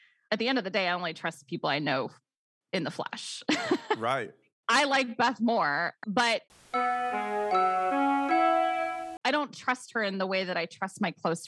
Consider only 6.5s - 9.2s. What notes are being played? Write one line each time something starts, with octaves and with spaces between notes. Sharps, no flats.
B3 F#5 E6
G#3
F#3 F#5 E6
C#4
E4 F#5 E6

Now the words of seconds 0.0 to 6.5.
At the end of the day i only trust people i know in the flesh. Right. I like Beth Moore, but